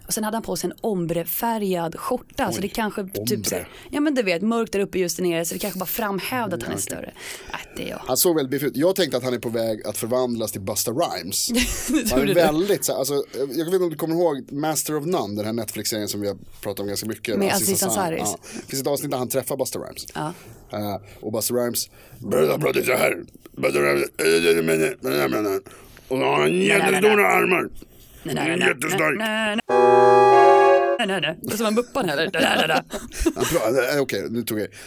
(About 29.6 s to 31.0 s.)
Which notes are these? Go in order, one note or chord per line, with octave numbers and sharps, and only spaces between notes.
B2 G4 G#5
F4 C#5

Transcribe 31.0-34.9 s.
Det är som en Buppan heller. Han pratar, eh, okej nu tog jag